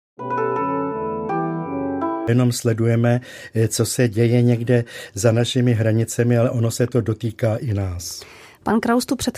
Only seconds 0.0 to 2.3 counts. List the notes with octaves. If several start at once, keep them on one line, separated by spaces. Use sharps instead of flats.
B2 A3 C#4 G4 B4
B4
A4
F#2 D3 F#3 A3 C#4 A4
E2 D3 A3
E3 G3 B3 E4 G4
F#2 C#3 F#3 C#4
E4